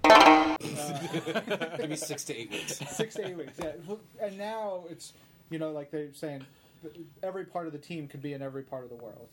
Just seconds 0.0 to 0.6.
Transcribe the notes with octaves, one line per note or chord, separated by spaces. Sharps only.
D#3
A3
D3
G3
D#3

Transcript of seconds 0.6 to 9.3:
Uh, Give me six to eight weeks. Six to eight weeks. Yeah. And now it's you know like they're saying every part of the team could be in every part of the world.